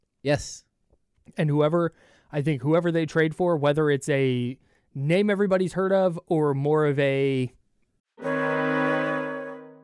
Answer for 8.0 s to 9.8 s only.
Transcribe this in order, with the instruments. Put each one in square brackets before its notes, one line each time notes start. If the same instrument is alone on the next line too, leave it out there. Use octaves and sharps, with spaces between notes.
[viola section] D#3 C4 B4 [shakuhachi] C#5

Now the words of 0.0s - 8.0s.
Yes. And whoever I think whoever they trade for, whether it's a name everybody's heard of or more of a,